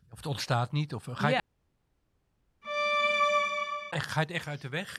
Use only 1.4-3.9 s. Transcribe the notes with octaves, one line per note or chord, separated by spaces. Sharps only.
D5 D6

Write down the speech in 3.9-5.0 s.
het echt, ga je het echt uit de weg?